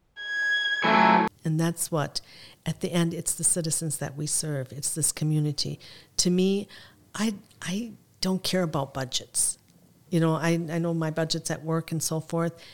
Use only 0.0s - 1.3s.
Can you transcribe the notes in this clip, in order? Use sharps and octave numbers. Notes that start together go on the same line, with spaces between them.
G#6
E3 F#3 A3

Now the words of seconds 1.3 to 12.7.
And that's what, at the end, it's the citizens that we serve. It's this community. To me, I, I don't care about budgets. You know, I, I know my budgets at work and so forth,